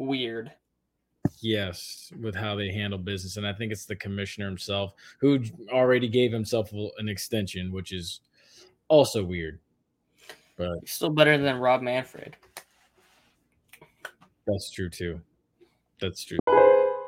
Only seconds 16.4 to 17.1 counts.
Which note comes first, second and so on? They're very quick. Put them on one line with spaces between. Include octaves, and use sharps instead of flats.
B4 G#4 C5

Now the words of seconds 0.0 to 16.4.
Weird. Yes, with how they handle business, and I think it's the commissioner himself who already gave himself an extension, which is also weird. But Still better than Rob Manfred. that's true too. That's true.